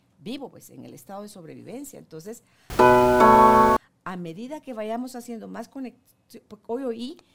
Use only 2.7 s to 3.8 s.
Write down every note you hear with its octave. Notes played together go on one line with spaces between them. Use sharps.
B2 B4
A3 C#5